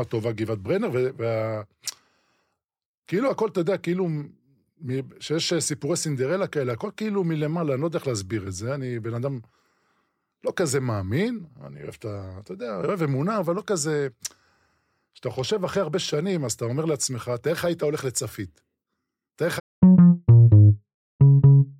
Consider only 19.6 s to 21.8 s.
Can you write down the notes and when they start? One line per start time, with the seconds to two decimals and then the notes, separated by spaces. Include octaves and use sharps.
19.83 F#3
19.98 F3
20.29 A#2
20.52 G#2
21.21 C#3
21.44 C#3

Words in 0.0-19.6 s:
טובה, גבעת ברנר, וה... כאילו הכל, אתה יודע, כאילו, שיש סיפורי סינדרלה כאלה, הכל כאילו מלמעלה, אני לא יודע איך להסביר את זה, אני בן אדם לא כזה מאמין, אני אוהב את ה... אתה יודע, אוהב אמונה, אבל לא כזה... כשאתה חושב אחרי הרבה שנים, אז אתה אומר לעצמך, תאר איך היית הולך לצפית, תאר איך